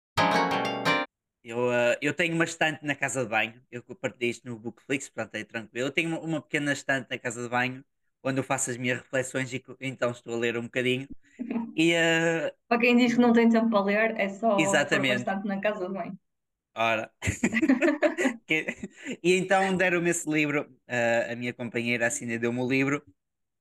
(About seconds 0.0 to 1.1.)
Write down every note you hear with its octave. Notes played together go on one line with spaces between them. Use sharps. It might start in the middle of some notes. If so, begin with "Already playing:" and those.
F3 F#3 G#3 C#4 D4 E4
A3 A#3 C#4 F#4
B2 G3
F5
C4 D4 F4 A#4 D5